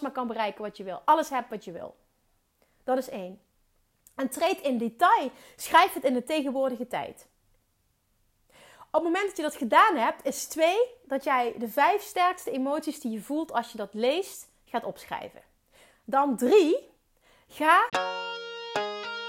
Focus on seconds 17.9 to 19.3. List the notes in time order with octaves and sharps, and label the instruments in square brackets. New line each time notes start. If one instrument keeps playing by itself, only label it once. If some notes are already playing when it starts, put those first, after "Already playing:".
[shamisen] F#3 [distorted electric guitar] A#4
[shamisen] G#3 [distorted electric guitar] G#4
[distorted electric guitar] A#4